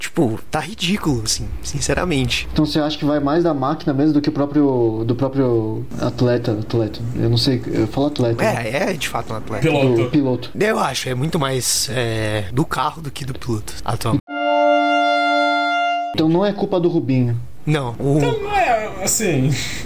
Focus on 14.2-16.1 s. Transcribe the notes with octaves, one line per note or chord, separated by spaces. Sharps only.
D4 D5 F5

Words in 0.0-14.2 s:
Tipo, tá ridículo, assim, sinceramente. Então você acha que vai mais da máquina mesmo do que o próprio do próprio atleta, atleta. Eu não sei, eu falo atleta. né? É, é de fato um atleta. Do Piloto. piloto. Eu acho, é muito mais é, do carro do que do piloto, atualmente.